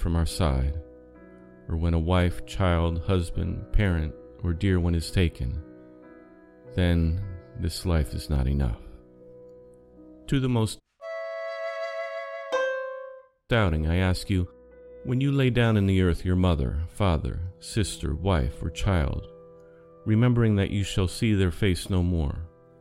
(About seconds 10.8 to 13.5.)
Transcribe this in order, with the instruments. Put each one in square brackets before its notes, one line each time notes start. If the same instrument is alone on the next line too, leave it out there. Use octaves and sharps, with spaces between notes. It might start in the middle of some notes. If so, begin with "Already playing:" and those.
[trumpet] C#5 [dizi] E5
[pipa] C5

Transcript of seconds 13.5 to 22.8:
doubting, I ask you, when you lay down in the earth your mother, father, sister, wife, or child, remembering that you shall see their face no more,